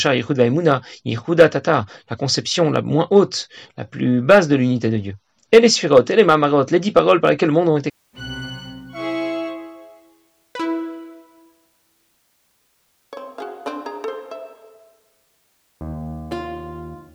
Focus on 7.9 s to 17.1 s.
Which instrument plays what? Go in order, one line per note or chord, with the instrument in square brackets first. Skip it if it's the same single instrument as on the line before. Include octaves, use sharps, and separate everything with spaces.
[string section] B1 C3 F#6
[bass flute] E4 [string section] G#4 C5 C#6 [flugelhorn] E5
[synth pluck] E4 B4
[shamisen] C4 C#5
F#4 G#4 F5
C4 D4 D5
G#4 A#5
A4 C5
E5
[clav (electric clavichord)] D#2
[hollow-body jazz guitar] F4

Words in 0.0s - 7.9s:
Shah Yichud Vaimuna, Tata, la conception la moins haute, la plus basse de l'unité de Dieu. Et les sphirotes, et les mamarot, les dix paroles par lesquelles le monde ont été